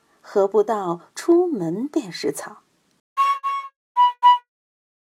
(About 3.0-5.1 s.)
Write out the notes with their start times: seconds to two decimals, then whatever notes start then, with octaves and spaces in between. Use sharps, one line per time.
3.18 C#6
3.44 C#6
3.97 B5
4.23 B5